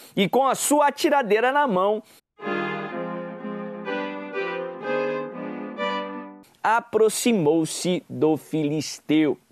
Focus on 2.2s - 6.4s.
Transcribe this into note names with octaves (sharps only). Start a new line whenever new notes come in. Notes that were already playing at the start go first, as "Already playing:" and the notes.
D#3 G3 D4 F4 G#4
F3 G#3 C4
F3 G#3 C4
G3 B3 D4 G4 B4
F3 C4 G4 B4
D#3 B3 D4 G#4 C5
F3 G#3 B3 D4
G3 B3 D4 B4 D5